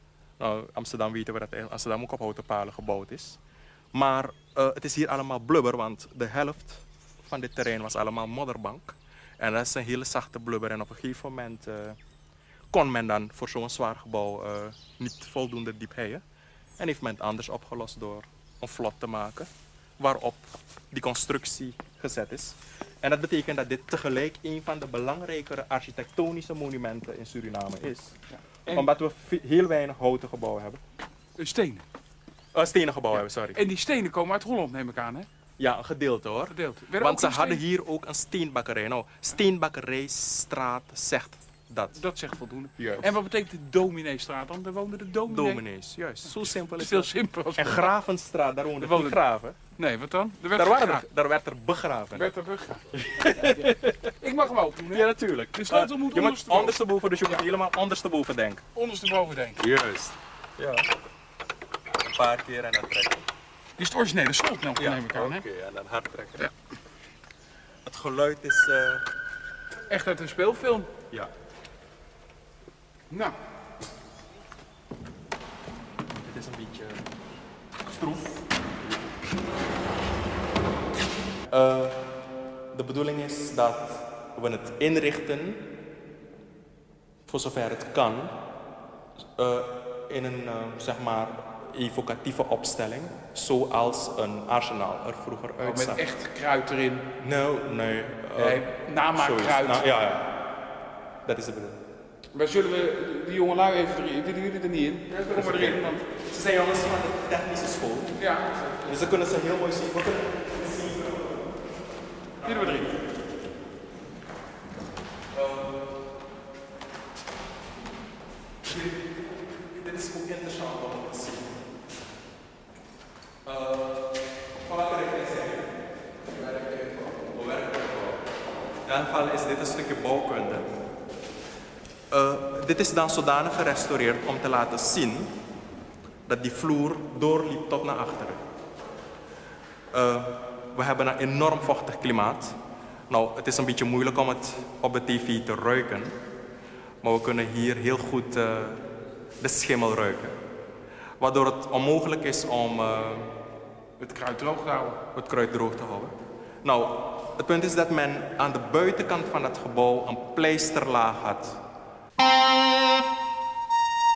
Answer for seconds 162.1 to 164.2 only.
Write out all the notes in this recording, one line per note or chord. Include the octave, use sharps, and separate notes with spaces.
C4 A#5 C6
A#5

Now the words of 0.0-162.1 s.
Nou, Amsterdam weten we dat Amsterdam ook op houten palen gebouwd is. Maar eh, het is hier allemaal blubber, want de helft van dit terrein was allemaal modderbank. En dat is een hele zachte blubber. En op een gegeven moment kon men dan voor zo'n zwaar gebouw niet voldoende diep heien. En heeft men het anders opgelost door een vlot te maken waarop die constructie gezet is. En dat betekent dat dit tegelijk een van de belangrijkere architectonische monumenten in Suriname is. En- Omdat we heel weinig houten gebouwen hebben. Eh, Stenen. Uh, stenen gebouwen hebben, sorry. En die stenen komen uit Holland, neem ik aan, hè? Ja, een gedeelte hoor. Gedeeld. Werden Want ze hadden hier ook een steenbakkerij. Nou, steenbakkerijstraat zegt dat. Dat zegt voldoende. Juist. En wat betekent de Domineestraat dan? Daar woonde de dominee. Dominees, juist. Zo simpel is het. simpeler. En Gravenstraat, daar woonden woonde- die graven. Nee, wat dan? Er werd Daar, waren er, daar werd er begraven. werd er begraven. ik mag hem ook doen, hè? Ja, natuurlijk. De sleutel moet je moet ondersteboven. ondersteboven, dus je moet helemaal ondersteboven denken. Ondersteboven denken. Juist. Ja. Een paar keer en dan trekken. Dit is het originele slot, nou, Ja, neem ik aan, hè? oké, en dan hard trekken. Het geluid is... eh, Echt uit een speelfilm. ja. Nou, Het is een beetje stroef. Eh, de bedoeling is dat we het inrichten, voor zover het kan, eh, in een eh, zeg maar evocatieve opstelling, zoals een arsenaal er vroeger ook met uitzag. echt kruid erin. Nou, nee. eh, Nee, namaakkruid. zoiets. Nou, ja, ja. Dat is de bedoeling. Maar zullen we die jongelui even erin? Willen jullie er niet in? Kom maar erin. Want, Ze zijn jongens van de technische school, ja, dus ze kunnen ze heel mooi zien. We kunnen jullie we erin. Dit is ook interessant om te zien. Uh, van welke richting zijn jullie? Hoe werkt het In ieder geval is dit een stukje bouwkunde. Uh, dit is dan zodanig gerestaureerd om te laten zien dat die vloer doorliep tot naar achteren. Uh, we hebben een enorm vochtig klimaat. Nou, het is een beetje moeilijk om het op de tv te ruiken. Maar we kunnen hier heel goed eh, de schimmel ruiken. Waardoor het onmogelijk is om eh, Het kruid droog te houden. het kruid droog te houden. Nou, het punt is dat men aan de buitenkant van het gebouw een pleisterlaag had